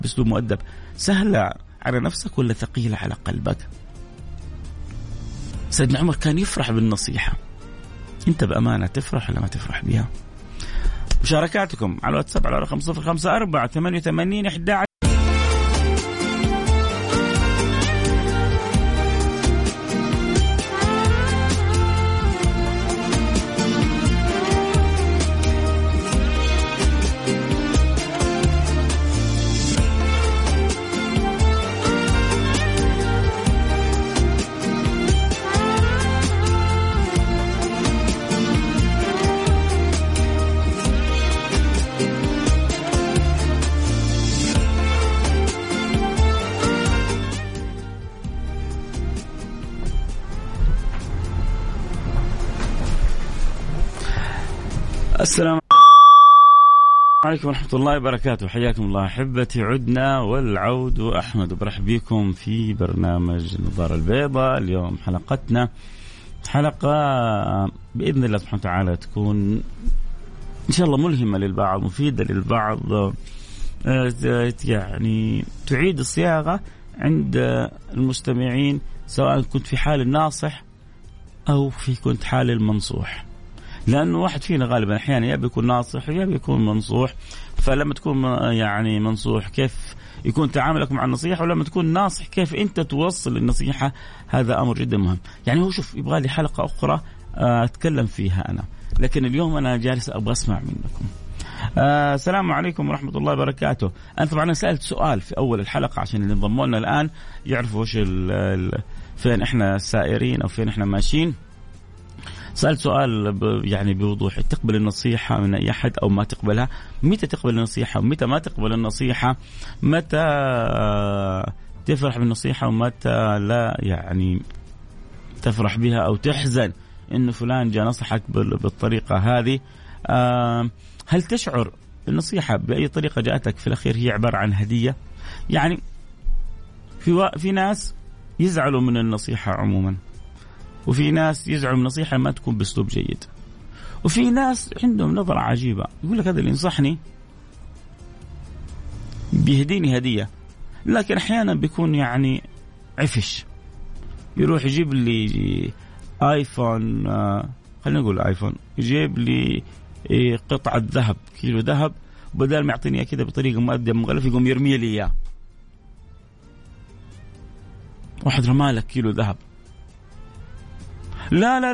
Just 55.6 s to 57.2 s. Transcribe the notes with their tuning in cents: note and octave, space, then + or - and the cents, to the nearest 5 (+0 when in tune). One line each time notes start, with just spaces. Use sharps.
D6 -35